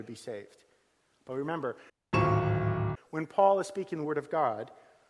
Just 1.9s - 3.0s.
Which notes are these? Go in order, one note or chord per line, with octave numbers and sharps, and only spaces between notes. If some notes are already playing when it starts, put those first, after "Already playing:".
D1 G#1 F#3 F4 C#6 E7